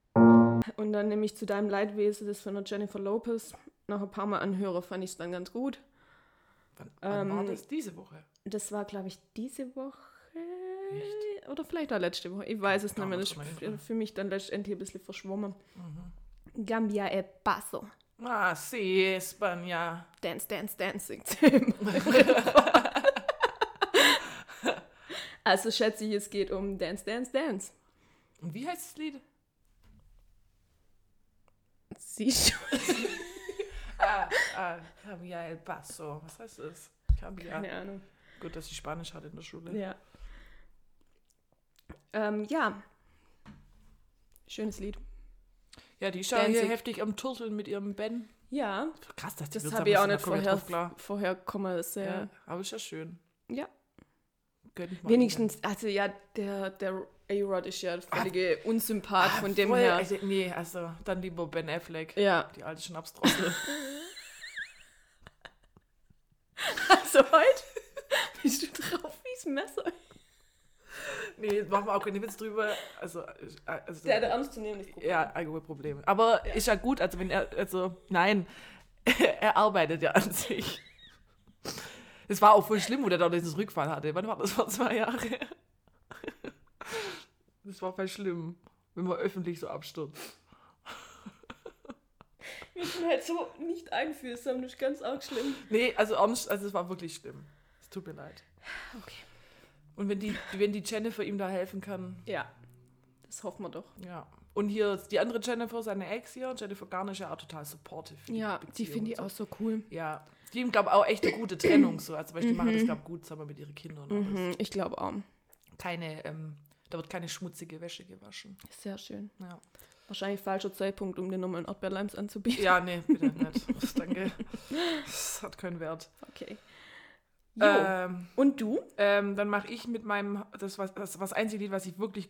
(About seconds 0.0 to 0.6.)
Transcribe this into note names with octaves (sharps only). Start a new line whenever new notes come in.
A#2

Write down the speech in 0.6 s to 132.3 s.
Und dann nehme ich zu deinem Leidwesen, das von der Jennifer Lopez. Nach ein paar Mal anhöre, fand ich es dann ganz gut. Wann, wann war Ähm, das? Diese Woche? Das war, glaube ich, diese Woche. Oder vielleicht auch letzte Woche. Ich weiß es nicht mehr. Das ist für mich dann letztendlich ein bisschen verschwommen. Gambia e Paso. Ah, sí, España. Dance, dance, dance singt sie immer. Also schätze ich, es geht um Dance, Dance, Dance. Und wie heißt das Lied? Siehst du? Ah, ah, Cambia el Paso. Was heißt das? Cambia. Keine Ahnung. Gut, dass ich Spanisch hatte in der Schule. Ja. Ähm, ja. Schönes Lied. Ja, die ist ja hier heftig am Turteln mit ihrem Ben. Ja, Krass, dass die das habe ich auch ist, nicht vorher, drauf vorher kommen Ja. sehen. aber ist ja schön. Ja. Wenigstens, also ja, der, der A-Rod ist ja der völlige Unsympath wieder. von dem Voll, her. Also, nee, also dann lieber Ben Affleck. ja. Die alte Schnapsdrossel. Also heute bist du drauf wie's Messer. nee, machen wir auch keine Witz drüber. Also, äh, also Der hat ein ernstzunehmendes Problem. Ja, Alkoholproblem. Aber ist ja gut, also wenn er, also nein, er arbeitet ja an sich. Es war auch voll schlimm, wo der da dieses Rückfall hatte. Wann war das? Vor zwei Jahre. Das war voll schlimm, wenn man öffentlich so abstürzt. Ich bin halt so nicht einfühlsam, das ist ganz arg schlimm. Nee, also also es war wirklich schlimm. Es tut mir leid. Okay. Und wenn die, wenn die Jennifer ihm da helfen kann, Ja, das hoffen wir doch. ja. Und hier die andere Jennifer, seine Ex hier, Jennifer Garner ist ja auch total supportive. Ja, die Beziehung finde ich und auch so cool. Ja, die haben, glaube ich, auch echt eine gute Trennung so. Also, weil die machen das, glaube ich, gut zusammen mit ihren Kindern. Mhm, ich glaube auch. Keine, ähm, da wird keine schmutzige Wäsche gewaschen. Sehr schön. Ja, Wahrscheinlich falscher Zeitpunkt, um dir nochmal einen Erdbeerleims anzubieten. ja nee, bitte nicht. Danke. Das hat keinen Wert. Okay. Ähm, Und du? ähm, dann mache ich mit meinem, das was das, was einzige Lied, was ich wirklich